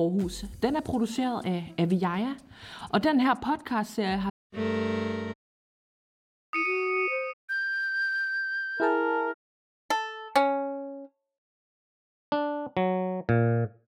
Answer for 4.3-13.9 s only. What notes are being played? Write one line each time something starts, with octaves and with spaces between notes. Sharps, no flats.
G2 A3 A#4
E4 D#6 C#7 D#7
F#4 D#7
C5
G6
E4 G#4 A#4 A5
A4
C#4
D4
F#3
A#2